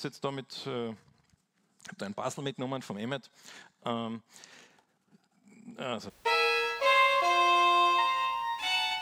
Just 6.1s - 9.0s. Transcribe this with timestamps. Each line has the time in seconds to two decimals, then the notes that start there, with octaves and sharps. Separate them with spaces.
6.25 A#4 E5 G#5
6.81 C5 C#5 C6
7.22 F4 C5
7.98 A#5
8.58 F#5 A5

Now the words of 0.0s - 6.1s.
jetzt damit, äh, da ein Basel mitgenommen vom Emmet. Ähm, also